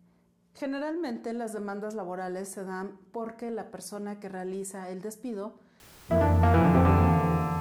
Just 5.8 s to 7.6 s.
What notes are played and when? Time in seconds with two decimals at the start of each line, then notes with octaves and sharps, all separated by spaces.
6.10 F2 E3 A#3 E4
6.21 D4
6.43 A#3
6.54 F2 C3 E3 F3
6.64 D3
6.75 C3
6.85 D3
6.96 E2 E3 A#3